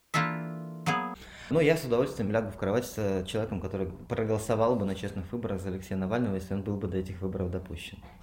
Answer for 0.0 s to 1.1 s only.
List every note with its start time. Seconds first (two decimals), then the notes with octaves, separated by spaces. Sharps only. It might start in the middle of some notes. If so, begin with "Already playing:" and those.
0.14 E3 A#3 D4 F4 A4 E5
0.86 F#3 A#3 B3 G#4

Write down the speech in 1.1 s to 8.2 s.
Ну, я с удовольствием лягу в кровать с человеком, который проголосовал бы на честных выборах за Алексея Навального, если он был бы до этих выборов допущен.